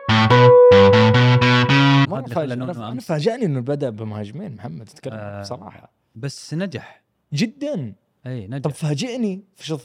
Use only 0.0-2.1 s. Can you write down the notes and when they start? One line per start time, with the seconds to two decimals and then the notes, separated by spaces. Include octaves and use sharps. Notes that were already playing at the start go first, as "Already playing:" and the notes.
Already playing: C#5
0.09 A2
0.30 B2 B4
0.72 G2
0.93 A2
1.14 B2
1.42 B2
1.70 C#3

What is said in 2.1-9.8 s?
ما أنا. فاجأني إنه بدأ بمهاجمين محمد تتكلم آه. بصراحة. بس نجح. جدا. إي طب نجح فاجئني في الشوط